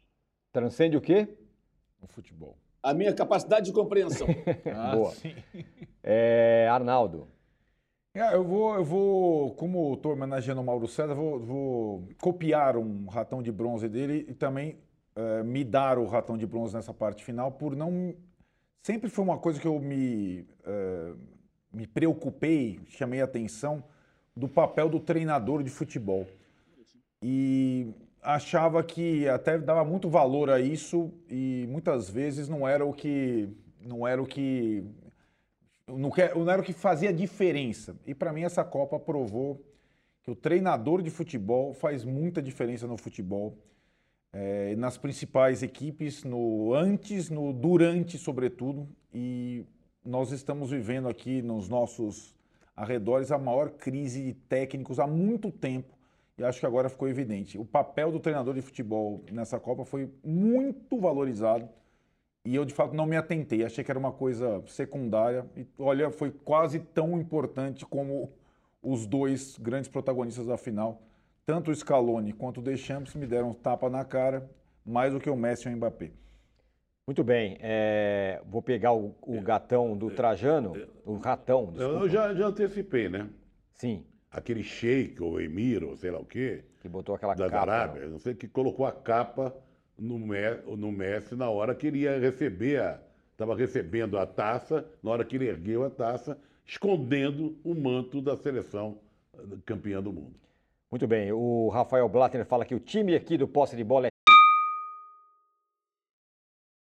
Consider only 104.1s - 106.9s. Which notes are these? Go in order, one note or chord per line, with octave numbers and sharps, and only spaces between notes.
D#6 D7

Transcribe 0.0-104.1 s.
Transcende o quê? O futebol. a minha capacidade de compreensão. Boa. É, Arnaldo. É, eu vou, eu vou, como estou homenageando o Mauro César, vou, vou copiar um ratão de bronze dele e também eh, me dar o ratão de bronze nessa parte final, por não. Sempre foi uma coisa que eu me, eh, me preocupei, chamei a atenção do papel do treinador de futebol. E achava que até dava muito valor a isso e muitas vezes não era o que não era o que- não era o que fazia diferença. E para mim essa Copa provou que o treinador de futebol faz muita diferença no futebol, eh, nas principais equipes, no antes, no durante, sobretudo. E nós estamos vivendo aqui nos nossos arredores a maior crise de técnicos há muito tempo. E acho que agora ficou evidente. O papel do treinador de futebol nessa Copa foi muito valorizado. E eu, de fato, não me atentei. Achei que era uma coisa secundária. E, olha, foi quase tão importante como os dois grandes protagonistas da final tanto o Scaloni quanto o Deschamps me deram um tapa na cara, mais do que o Messi e o Mbappé. Muito bem. é, vou pegar o, o gatão do Trajano, o ratão, Eu, desculpa. eu já, já antecipei, né? Sim, Aquele sheik ou emir ou sei lá o quê, que botou aquela das capa. Arábias, não sei, que colocou a capa no, no Messi na hora que ele ia receber a. Estava recebendo a taça, na hora que ele ergueu a taça, escondendo o manto da seleção eh, campeã do mundo. Muito bem, o Rafael Blattner fala que o time aqui do posse de bola é